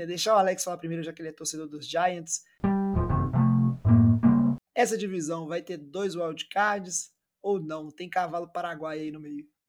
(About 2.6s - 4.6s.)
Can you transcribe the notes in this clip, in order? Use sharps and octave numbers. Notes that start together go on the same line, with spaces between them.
G3
D1 D#2 F3
F#1 F2 C3 D#3
C3 F3 A3
F#2 A2 A#3
C#3 G3 G#3 A#3